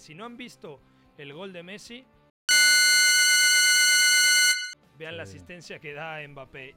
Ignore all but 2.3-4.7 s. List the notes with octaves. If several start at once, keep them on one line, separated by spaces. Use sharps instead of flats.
F#6 C7